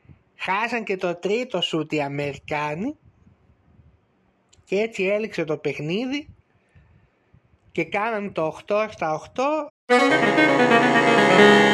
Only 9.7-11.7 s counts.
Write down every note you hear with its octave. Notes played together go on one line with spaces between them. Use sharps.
B3
C#4
D#2 C#3 E3 D#4
A#3
G#3
D#4
C#4
B3
A#3
B3
A#3
A#3
G#3
F#3
G#3